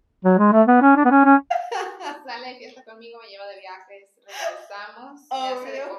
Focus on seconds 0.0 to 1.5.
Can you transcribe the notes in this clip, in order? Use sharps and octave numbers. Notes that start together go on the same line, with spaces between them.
F#3
G#3
A3
B3
C#4
D4
B3
C#4
C#4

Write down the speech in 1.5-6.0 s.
Sale de fiesta conmigo, me lleva de viajes, regresamos, me hace de Obvio.